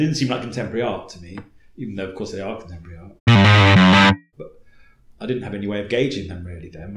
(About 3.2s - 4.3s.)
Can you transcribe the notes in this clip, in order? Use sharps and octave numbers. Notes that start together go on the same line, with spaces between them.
A#2
G2
G#2
G2
F#2
G2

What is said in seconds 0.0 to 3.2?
They didn't seem like contemporary art to me, even though, of course, they are contemporary art.